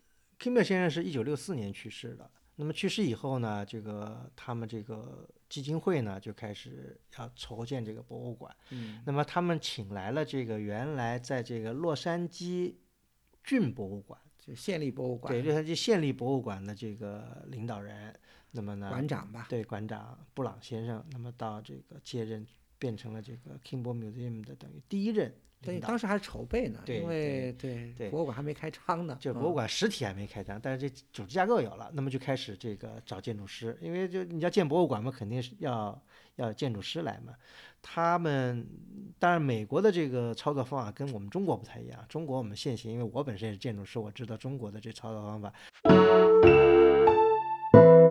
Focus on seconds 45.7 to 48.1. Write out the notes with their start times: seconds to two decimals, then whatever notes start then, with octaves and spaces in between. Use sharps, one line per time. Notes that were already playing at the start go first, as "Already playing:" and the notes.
45.85 F#3 E4 A4
46.43 C#2 E7
47.07 A5
47.74 E3 C4 B4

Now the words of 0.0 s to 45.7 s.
，Kimball 先生是一九六四年去世的。那么去世以后呢，这个他们这个基金会呢就开始要筹建这个博物馆。嗯那么他们请来了这个原来在这个洛杉矶郡博物馆，就县立博物馆对洛杉矶县立博物馆的这个领导人，那么呢，馆长吧，对馆长布朗先生，那么到这个接任，变成了这个 Kimball Museum 的等于第一任对。当时还是筹备呢，对因为对对博物馆还没开张呢，就博物嗯馆实体还没开张，但是这组织架构有了，那么就开始这个找建筑师，因为就你要建博物馆嘛，肯定是要要建筑师来嘛。他们当然美国的这个操作方法跟我们中国不太一样，中国我们现行，因为我本身也是建筑师，我知道中国的这操作方法